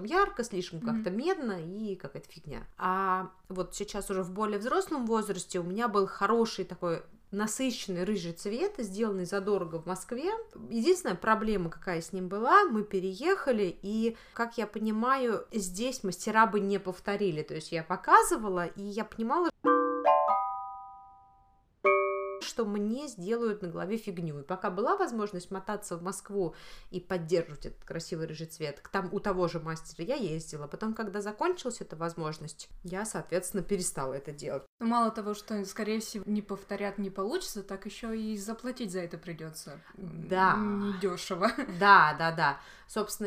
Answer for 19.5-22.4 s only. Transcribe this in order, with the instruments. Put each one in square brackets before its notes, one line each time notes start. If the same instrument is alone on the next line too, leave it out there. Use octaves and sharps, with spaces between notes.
[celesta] D4 E4 B4 C6 D6 G6
D5 E5 F#5 A5 C6
G5 B5 D#6
G4 D5 C#6 D#6 C#7 D7